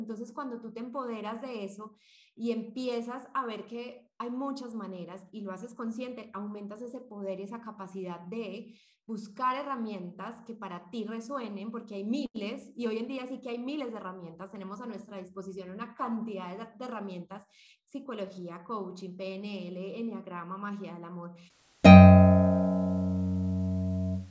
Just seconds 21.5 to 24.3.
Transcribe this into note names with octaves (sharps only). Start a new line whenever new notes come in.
F#2 C5 D#5 G5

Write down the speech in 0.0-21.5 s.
Entonces, cuando tú te empoderas de eso y empiezas a ver que hay muchas maneras y lo haces consciente, aumentas ese poder y esa capacidad de buscar herramientas que para ti resuenen, porque hay miles, y hoy en día sí que hay miles de herramientas, tenemos a nuestra disposición una cantidad de, herramientas, psicología, coaching, PNL, enneagrama, magia del amor,